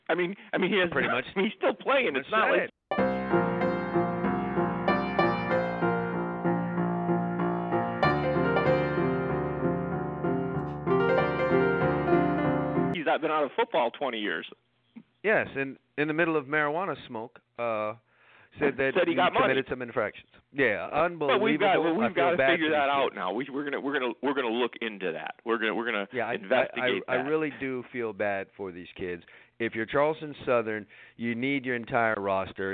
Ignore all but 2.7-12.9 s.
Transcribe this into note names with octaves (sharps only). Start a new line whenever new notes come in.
D5
C2 C5
A#2 F3 A#4
C2 C5
A#2 F3
C2
A#2 F3
C2 D5
A#2 F3 D5
A#1 C5
A#2 F3 A#4
A#1
A#2 F3
A#1
A#2 F3
A#1
A#2 F3
D2 D5
C5
C3 F3
A#4
D5
D2 C5
C3 F3
D2
C3 F3
D2
C3 F3
D2
C3 F3 G4
A#4
C5
D2 D5
C5
C3 F3 G4
A#4
D2 C5
F4
C3 F3 D4
D4
D2 C4
C3 F3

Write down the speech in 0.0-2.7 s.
I mean, I mean, he has Pretty much- He's still playing. It's not like it.